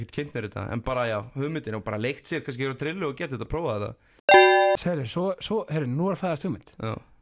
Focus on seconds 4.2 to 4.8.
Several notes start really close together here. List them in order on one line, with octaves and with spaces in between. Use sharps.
D5 G5 F#4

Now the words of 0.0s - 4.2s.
ekkert kynnt mér þetta en bara já, hugmyndin og bara leikt sér kannski gera trillu og geta þetta, prófa þetta.